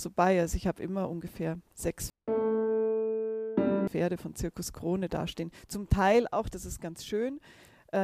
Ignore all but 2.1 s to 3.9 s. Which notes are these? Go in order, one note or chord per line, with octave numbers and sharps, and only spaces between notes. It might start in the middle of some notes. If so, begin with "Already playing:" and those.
A3
G3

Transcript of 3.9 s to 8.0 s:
Pferde von Zirkus Krone dastehen. Zum Teil auch, das ist ganz schön. Äh,